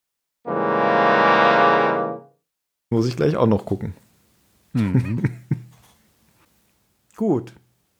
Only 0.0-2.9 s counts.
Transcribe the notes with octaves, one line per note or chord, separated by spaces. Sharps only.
G#2 C#3 E3 G3 G#3 A#3